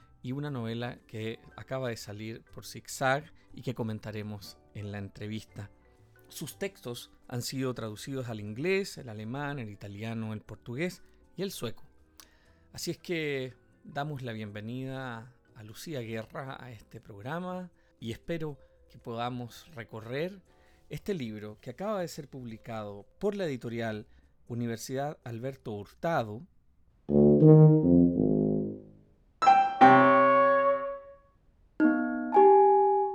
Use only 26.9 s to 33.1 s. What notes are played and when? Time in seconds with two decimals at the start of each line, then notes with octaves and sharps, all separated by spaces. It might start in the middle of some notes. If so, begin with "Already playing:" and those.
27.10 D2
27.41 D#3
27.83 F2
28.15 G#1
29.42 G5 E6
29.81 C3 C#5 G5
31.80 B3 D#4
32.32 G4 G#5 A5